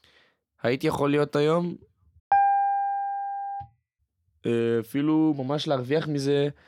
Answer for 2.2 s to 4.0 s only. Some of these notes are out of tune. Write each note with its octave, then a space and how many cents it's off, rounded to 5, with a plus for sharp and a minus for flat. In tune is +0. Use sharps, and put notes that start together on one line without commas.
G5 +30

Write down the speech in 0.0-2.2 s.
הייתי יכול להיות היום